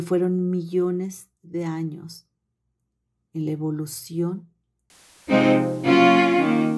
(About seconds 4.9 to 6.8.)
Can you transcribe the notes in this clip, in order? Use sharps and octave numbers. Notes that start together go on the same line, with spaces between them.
C3 F3 G#3 C4 D#4
C#3 F#3 A#3 C#4 F4
D#3 A#3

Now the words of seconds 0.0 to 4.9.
fueron millones de años en la evolución